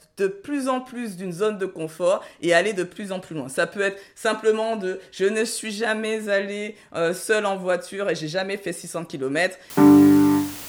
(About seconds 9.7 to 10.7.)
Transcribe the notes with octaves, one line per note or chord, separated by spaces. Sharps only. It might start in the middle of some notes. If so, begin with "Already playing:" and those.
G2 D3 G3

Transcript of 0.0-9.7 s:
de plus en plus d'une zone de confort et aller de plus en plus loin. Ça peut être simplement de je ne suis jamais allé euh, seul en voiture et j'ai jamais fait 600 km.